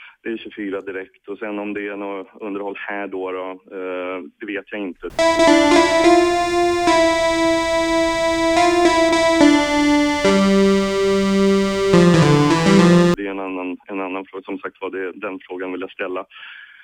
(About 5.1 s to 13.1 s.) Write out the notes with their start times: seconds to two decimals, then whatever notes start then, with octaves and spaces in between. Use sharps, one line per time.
5.19 E4
5.40 E4
5.47 D4
5.71 F4
5.76 E4
6.04 F4
6.87 E4
8.56 F4
8.85 E4
9.13 E4
9.41 D4
10.25 G3
11.93 F3
12.14 E3
12.22 D3
12.50 E3
12.66 G3
12.79 F3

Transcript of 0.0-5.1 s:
Det är 24 direkt och sen om det är något underhåll här då, då eh, det vet jag inte.